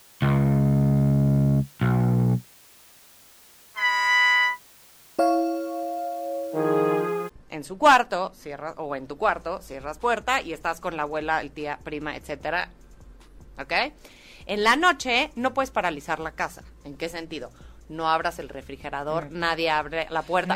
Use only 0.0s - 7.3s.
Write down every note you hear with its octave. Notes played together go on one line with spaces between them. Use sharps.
C#2
B1
G#3 B5
E4 C#5 F5
D#3 F3 G#4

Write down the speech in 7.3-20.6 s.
en su cuarto, cierra, o en tu cuarto, cierras puerta y estás con la abuela, el tía, prima, etcétera, ¿ok? En la noche no puedes paralizar la casa. ¿En qué sentido? No abras el refrigerador, nadie abre la puerta.